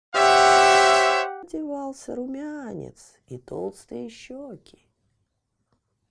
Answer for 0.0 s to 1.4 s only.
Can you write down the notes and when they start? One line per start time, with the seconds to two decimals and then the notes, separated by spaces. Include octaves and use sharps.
0.16 G4 C5 C#5 E5 F#5